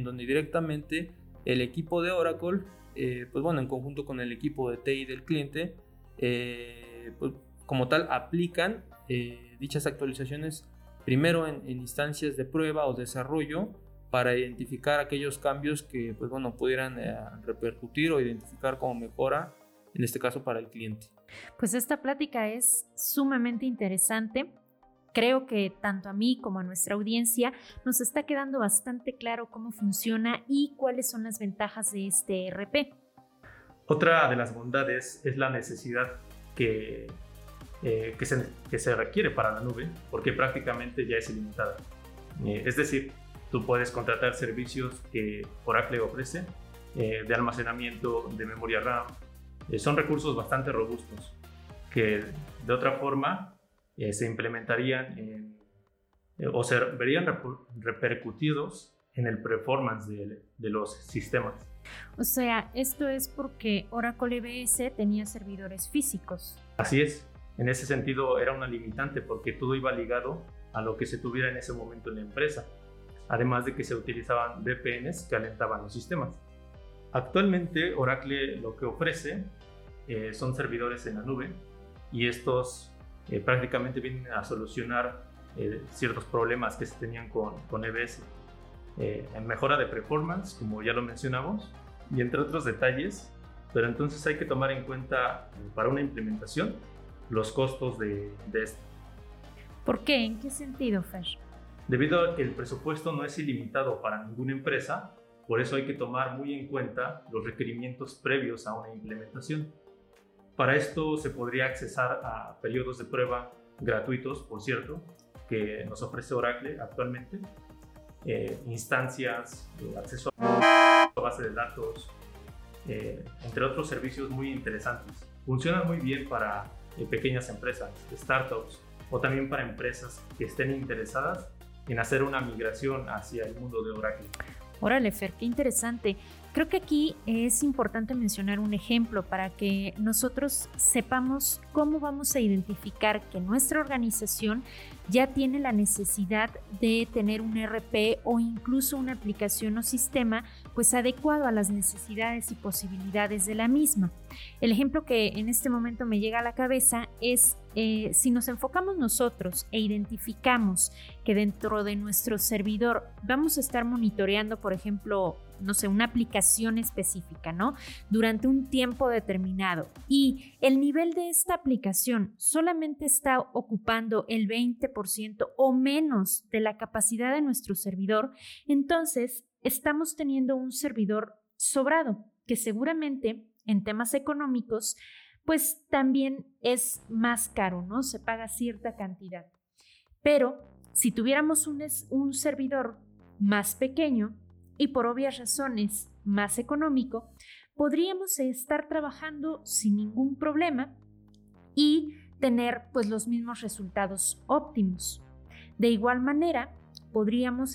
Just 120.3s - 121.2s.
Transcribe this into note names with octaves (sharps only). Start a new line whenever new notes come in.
B2 G3 A#3
E4 D#5 G5 G#5 B5 C6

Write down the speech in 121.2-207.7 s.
a base de datos, eh, entre otros servicios muy interesantes. Funcionan muy bien para eh, pequeñas empresas, startups o también para empresas que estén interesadas en hacer una migración hacia el mundo de Oracle. Órale, Fer, qué interesante. Creo que aquí es importante mencionar un ejemplo para que nosotros sepamos cómo vamos a identificar que nuestra organización ya tiene la necesidad de tener un RP o incluso una aplicación o sistema pues adecuado a las necesidades y posibilidades de la misma. El ejemplo que en este momento me llega a la cabeza es eh, si nos enfocamos nosotros e identificamos que dentro de nuestro servidor vamos a estar monitoreando, por ejemplo, no sé, una aplicación específica, ¿no? Durante un tiempo determinado y el nivel de esta aplicación solamente está ocupando el 20% o menos de la capacidad de nuestro servidor, entonces estamos teniendo un servidor sobrado que seguramente en temas económicos pues también es más caro, ¿no? Se paga cierta cantidad. Pero si tuviéramos un, servidor más pequeño, y por obvias razones más económico, podríamos estar trabajando sin ningún problema y tener pues los mismos resultados óptimos. De igual manera, podríamos